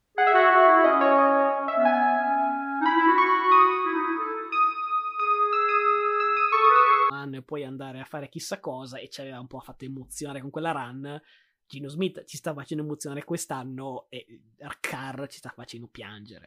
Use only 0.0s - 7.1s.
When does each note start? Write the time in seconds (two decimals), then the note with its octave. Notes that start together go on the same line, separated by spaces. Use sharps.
0.17 G#4 F#5
0.27 E5
0.34 F#4 F#5
0.50 F#4
0.67 E4
0.84 C#4 D#5
1.01 C#5
1.18 D#5
1.51 C#4
1.68 C#4 E5
1.76 B3
1.85 G#5
2.18 C#4
2.81 D#4
2.85 E4 B5
2.96 E4
3.07 F#4
3.18 F#4 C#6
3.52 D#6
3.85 E4
3.94 D#4
4.02 E4
4.18 A4
4.52 D#6
5.19 G#4 D#6
5.53 E6
5.69 D#6
6.20 E6
6.37 D#6
6.52 A4 C#6
6.64 D#6
6.70 B4
6.76 E6
6.86 G#4 C#6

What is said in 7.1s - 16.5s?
anno e poi andare a fare chissà cosa e ci aveva un po' fatto emozionare con quella run. Gino Smith ci sta facendo emozionare quest'anno e Carr ci sta facendo piangere.